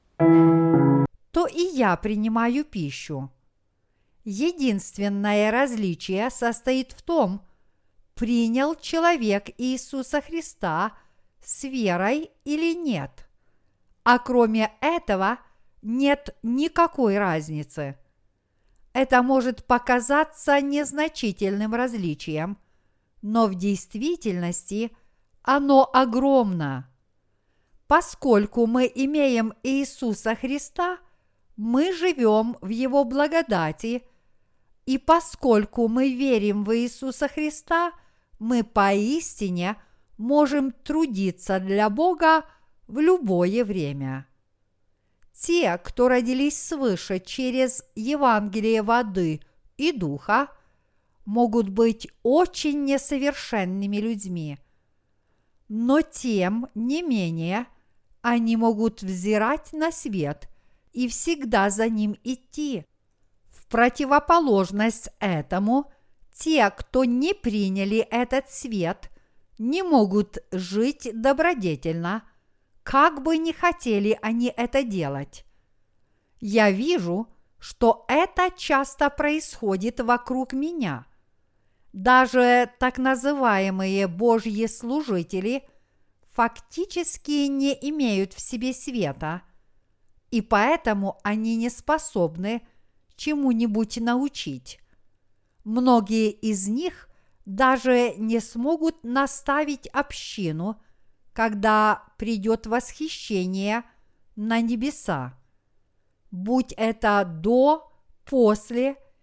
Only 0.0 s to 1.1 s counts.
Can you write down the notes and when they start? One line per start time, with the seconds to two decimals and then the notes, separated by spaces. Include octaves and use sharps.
0.20 E3 E4
0.46 E3
0.73 C#3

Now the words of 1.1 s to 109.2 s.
то и я принимаю пищу. Единственное различие состоит в том, принял человек Иисуса Христа с верой или нет. А кроме этого нет никакой разницы. Это может показаться незначительным различием, но в действительности оно огромно. Поскольку мы имеем Иисуса Христа, мы живем в Его благодати, и поскольку мы верим в Иисуса Христа, мы поистине можем трудиться для Бога в любое время. Те, кто родились свыше через Евангелие воды и духа, могут быть очень несовершенными людьми. Но тем не менее они могут взирать на свет и всегда за ним идти. В противоположность этому, те, кто не приняли этот свет, не могут жить добродетельно, как бы не хотели они это делать. Я вижу, что это часто происходит вокруг меня. Даже так называемые Божьи служители фактически не имеют в себе света, и поэтому они не способны чему-нибудь научить. Многие из них даже не смогут наставить общину, когда придет восхищение на небеса. Будь это до, после–